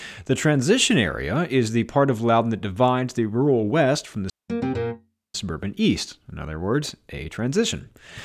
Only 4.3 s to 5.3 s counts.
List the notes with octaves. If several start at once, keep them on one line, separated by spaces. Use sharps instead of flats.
A#3
C3 C4
A#2 A#3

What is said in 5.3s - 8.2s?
suburban east. In other words, a transition.